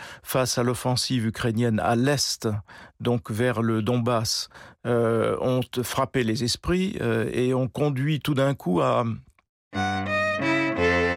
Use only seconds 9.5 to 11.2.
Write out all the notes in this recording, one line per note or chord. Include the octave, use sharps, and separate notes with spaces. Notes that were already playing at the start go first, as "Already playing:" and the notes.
G2 F#5
D#5
C#3 E4
F2 A4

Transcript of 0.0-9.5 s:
face à l'offensive ukrainienne à l'est, donc vers le Donbass, euh, ont frappé les esprits et ont conduit tout d'un coup à